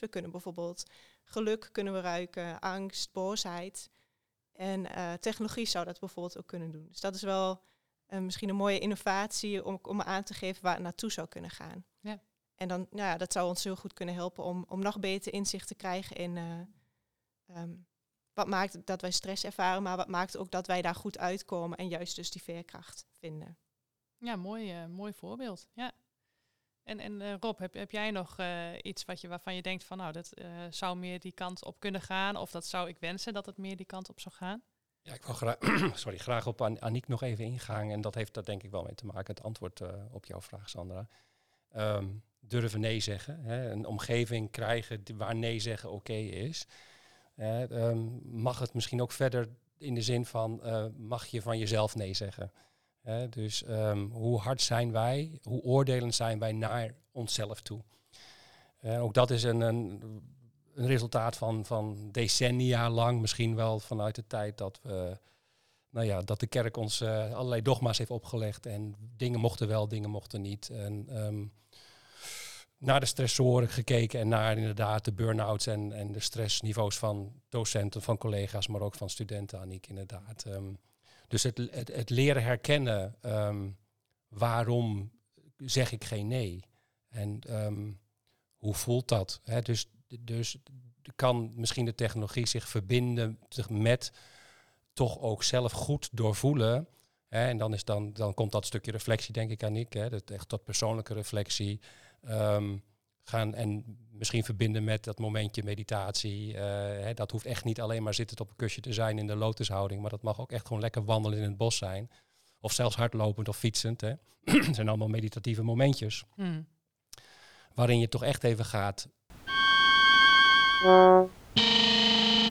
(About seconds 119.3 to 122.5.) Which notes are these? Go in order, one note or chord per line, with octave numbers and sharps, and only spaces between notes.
C#6 G6
F#3
A3 A#4